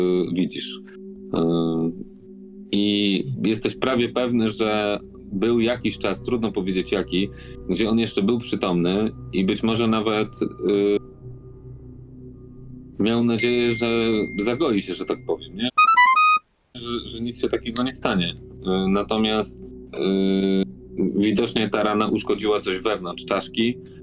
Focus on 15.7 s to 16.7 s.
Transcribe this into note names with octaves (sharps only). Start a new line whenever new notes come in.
D#6
E6
B5
C6
D#6